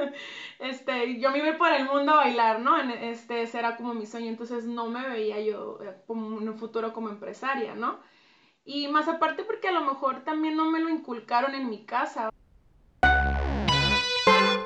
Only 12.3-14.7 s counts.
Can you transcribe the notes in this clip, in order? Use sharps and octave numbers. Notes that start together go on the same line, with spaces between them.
C#2 F#5
B4 B5
G3 A4 C5 C6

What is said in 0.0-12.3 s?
este, yo me iba por el mundo a bailar, ¿no? Este, ese era como mi sueño, entonces no me veía yo eh, como en un futuro como empresaria, ¿no? Y más aparte porque a lo mejor también no me lo inculcaron en mi casa,